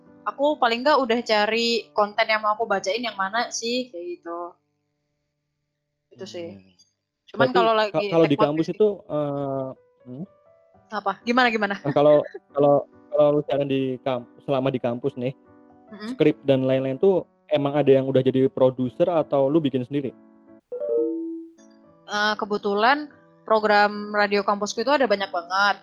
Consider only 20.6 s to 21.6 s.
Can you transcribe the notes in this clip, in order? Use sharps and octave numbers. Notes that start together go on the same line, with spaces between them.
B4
D5
A#4
E4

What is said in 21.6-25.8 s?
Eh, kebetulan program radio kampusku itu ada banyak banget.